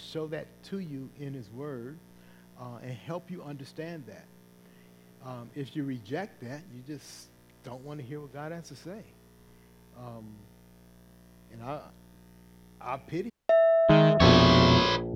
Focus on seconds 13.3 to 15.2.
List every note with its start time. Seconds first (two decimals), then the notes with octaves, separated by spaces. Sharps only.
13.49 E5
13.89 D#3 G#3
14.20 A#1 F2 B2 A4 B4 C#5 G5